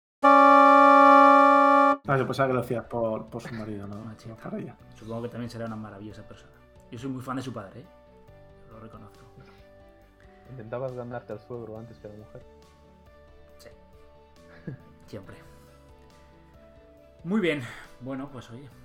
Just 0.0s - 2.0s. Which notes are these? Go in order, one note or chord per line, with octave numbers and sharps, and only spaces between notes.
C#4 D5